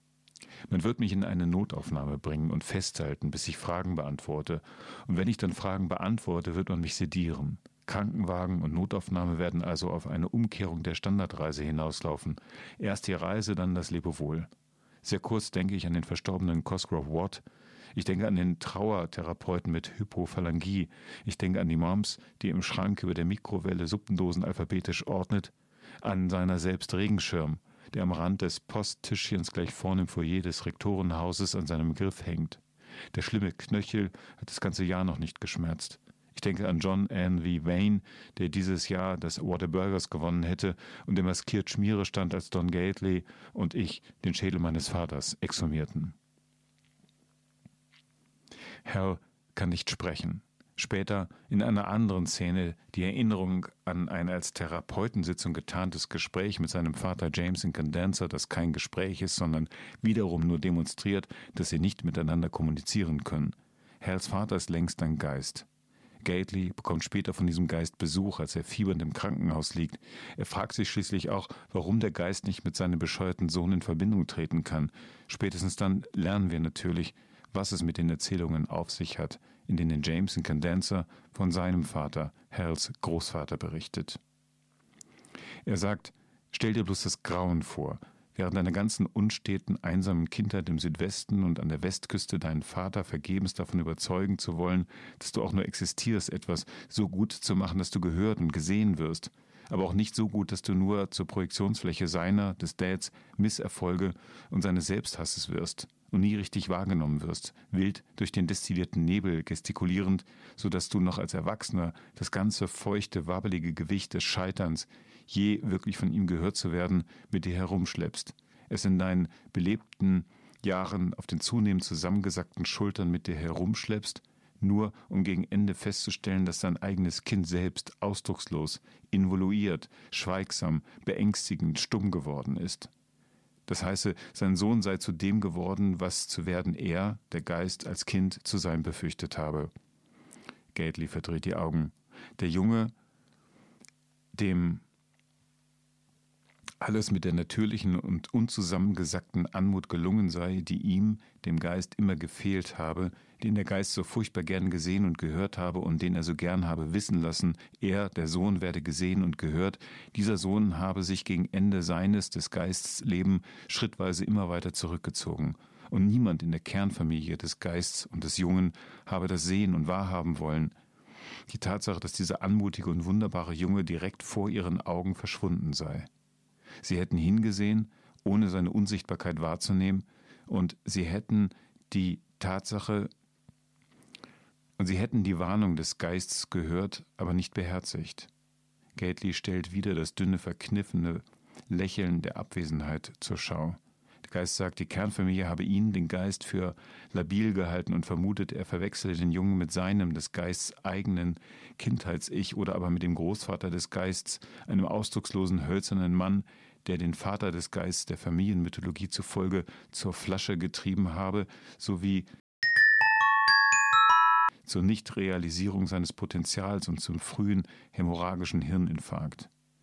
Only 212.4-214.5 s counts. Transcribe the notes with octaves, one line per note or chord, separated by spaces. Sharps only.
A#6
A6
A5
C#6
G#6
D#7
E6
B5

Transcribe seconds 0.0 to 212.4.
Man wird mich in eine Notaufnahme bringen und festhalten, bis ich Fragen beantworte. Und wenn ich dann Fragen beantworte, wird man mich sedieren. Krankenwagen und Notaufnahme werden also auf eine Umkehrung der Standardreise hinauslaufen. Erst die Reise, dann das Lebewohl. Sehr kurz denke ich an den verstorbenen Cosgrove Watt. Ich denke an den Trauertherapeuten mit Hypophalangie. Ich denke an die Moms, die im Schrank über der Mikrowelle Suppendosen alphabetisch ordnet. An seiner selbst Regenschirm der am Rand des Posttischchens gleich vorne im Foyer des Rektorenhauses an seinem Griff hängt. Der schlimme Knöchel hat das ganze Jahr noch nicht geschmerzt. Ich denke an John Ann V. Wayne, der dieses Jahr das Award der Burgers gewonnen hätte und der maskiert Schmiere stand, als Don Gately und ich den Schädel meines Vaters exhumierten. Hal kann nicht sprechen. Später in einer anderen Szene die Erinnerung an ein als Therapeutensitzung getarntes Gespräch mit seinem Vater James in Condenser, das kein Gespräch ist, sondern wiederum nur demonstriert, dass sie nicht miteinander kommunizieren können. Hals Vater ist längst ein Geist. Gately bekommt später von diesem Geist Besuch, als er fiebernd im Krankenhaus liegt. Er fragt sich schließlich auch, warum der Geist nicht mit seinem bescheuerten Sohn in Verbindung treten kann. Spätestens dann lernen wir natürlich, was es mit den Erzählungen auf sich hat, in denen James in Condenser von seinem Vater, Hals Großvater, berichtet. Er sagt, stell dir bloß das Grauen vor, während deiner ganzen unsteten, einsamen Kindheit im Südwesten und an der Westküste deinen Vater vergebens davon überzeugen zu wollen, dass du auch nur existierst, etwas so gut zu machen, dass du gehört und gesehen wirst, aber auch nicht so gut, dass du nur zur Projektionsfläche seiner, des Dads, Misserfolge und seines Selbsthasses wirst und nie richtig wahrgenommen wirst, wild durch den destillierten Nebel gestikulierend, so dass du noch als Erwachsener das ganze feuchte, wabbelige Gewicht des Scheiterns, je wirklich von ihm gehört zu werden, mit dir herumschleppst, es in deinen belebten Jahren auf den zunehmend zusammengesackten Schultern mit dir herumschleppst, nur um gegen Ende festzustellen, dass dein eigenes Kind selbst ausdruckslos, involuiert, schweigsam, beängstigend, stumm geworden ist. Das heiße, sein Sohn sei zu dem geworden, was zu werden er, der Geist, als Kind zu sein befürchtet habe. Gately verdreht die Augen. Der Junge, dem alles mit der natürlichen und unzusammengesackten Anmut gelungen sei, die ihm, dem Geist, immer gefehlt habe, den der Geist so furchtbar gern gesehen und gehört habe und den er so gern habe wissen lassen, er, der Sohn, werde gesehen und gehört, dieser Sohn habe sich gegen Ende seines, des Geistes Leben schrittweise immer weiter zurückgezogen. Und niemand in der Kernfamilie des Geistes und des Jungen habe das sehen und wahrhaben wollen. Die Tatsache, dass dieser anmutige und wunderbare Junge direkt vor ihren Augen verschwunden sei. Sie hätten hingesehen, ohne seine Unsichtbarkeit wahrzunehmen, und sie hätten die Tatsache und sie hätten die Warnung des Geistes gehört, aber nicht beherzigt. Gately stellt wieder das dünne, verkniffene Lächeln der Abwesenheit zur Schau. Der Geist sagt, die Kernfamilie habe ihn, den Geist, für labil gehalten und vermutet, er verwechsele den Jungen mit seinem, des Geists eigenen Kindheits-Ich oder aber mit dem Großvater des Geists, einem ausdruckslosen, hölzernen Mann, der den Vater des Geistes der Familienmythologie zufolge zur Flasche getrieben habe, sowie